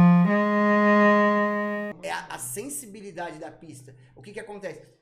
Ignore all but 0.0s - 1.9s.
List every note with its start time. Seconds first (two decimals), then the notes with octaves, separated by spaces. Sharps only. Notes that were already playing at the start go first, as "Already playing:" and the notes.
Already playing: F3
0.29 G#3